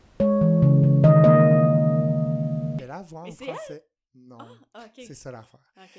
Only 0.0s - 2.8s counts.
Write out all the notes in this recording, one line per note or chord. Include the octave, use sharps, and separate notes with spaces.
G#3 C#5
E3
C#3
C#3
D#3 D#5
A#3 D#5